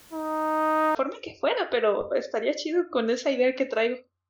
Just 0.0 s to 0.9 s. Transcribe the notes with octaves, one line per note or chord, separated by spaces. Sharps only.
D#4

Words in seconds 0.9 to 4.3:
forma que fuera, pero estaría chido con esa idea que traigo.